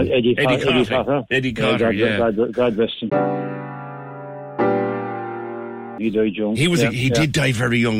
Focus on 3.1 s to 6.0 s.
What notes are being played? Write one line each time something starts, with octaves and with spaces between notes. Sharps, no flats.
C#3 G3 B3 D4 F#4
A#2 G3 B3 D4 G4